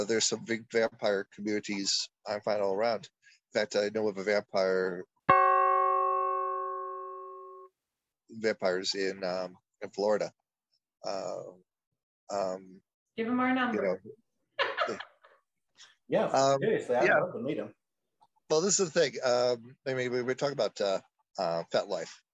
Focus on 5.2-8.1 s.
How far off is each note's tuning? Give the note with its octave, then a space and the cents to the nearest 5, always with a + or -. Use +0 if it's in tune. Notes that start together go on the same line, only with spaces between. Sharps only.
F#4 +40 C#5 -35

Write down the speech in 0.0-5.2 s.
there's some big vampire communities I find all around. In fact, I know of a vampire